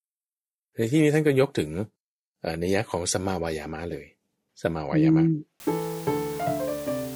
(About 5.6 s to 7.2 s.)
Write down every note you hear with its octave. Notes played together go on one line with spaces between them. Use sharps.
E3 A4
D2 A4
F5
D2 E5
C5
D5
C3 D5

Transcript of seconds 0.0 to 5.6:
ในที่นี้ท่านก็ยกถึงเอ่อในยะของสมมาวายามะเลยสมมาวายามะอื